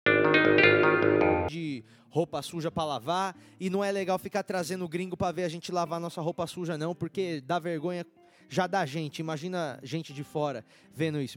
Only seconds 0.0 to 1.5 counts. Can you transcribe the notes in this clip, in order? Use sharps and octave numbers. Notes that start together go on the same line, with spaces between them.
G#1 D4
D#3
D#4
G#1
G4
G#1 F4
D#3
G#1
F2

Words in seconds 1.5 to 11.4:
de roupa suja para lavar, e não é legal ficar trazendo gringo para ver a gente lavar nossa roupa suja, não, porque dá vergonha já dá gente, imagina gente de fora vendo isso.